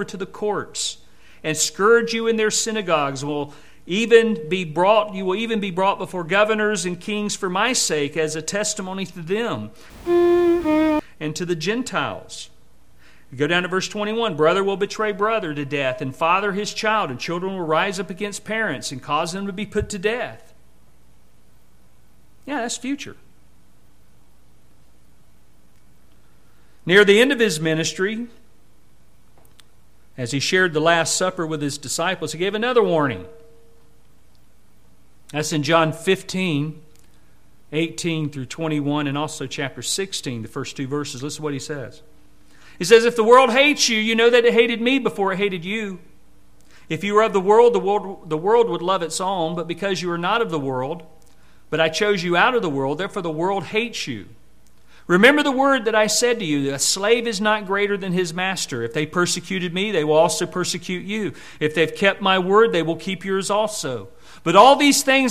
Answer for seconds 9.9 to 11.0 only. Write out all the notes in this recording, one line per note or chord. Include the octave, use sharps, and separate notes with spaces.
F4
D#4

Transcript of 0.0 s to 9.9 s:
to the courts and scourge you in their synagogues, will even be brought you will even be brought before governors and kings for my sake as a testimony to them